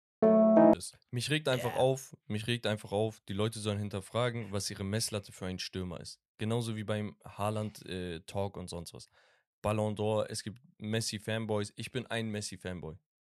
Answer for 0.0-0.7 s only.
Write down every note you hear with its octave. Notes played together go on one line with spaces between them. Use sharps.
F#3 A3
E3 D#4